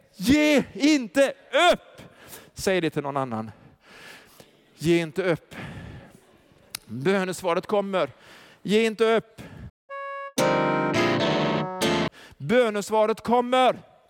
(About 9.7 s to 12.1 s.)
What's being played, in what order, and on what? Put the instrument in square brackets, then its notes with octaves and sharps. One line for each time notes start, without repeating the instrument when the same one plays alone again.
[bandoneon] C#5
[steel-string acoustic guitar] D3 F3 G3 [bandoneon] C4 D#4 A#4
[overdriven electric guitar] A#2 C4 [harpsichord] E4 F4 G#4
[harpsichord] E2 [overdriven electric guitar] D#3 A3 [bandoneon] F#3
[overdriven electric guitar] E2 A3 [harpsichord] F3 [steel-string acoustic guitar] G#3 C#4 A4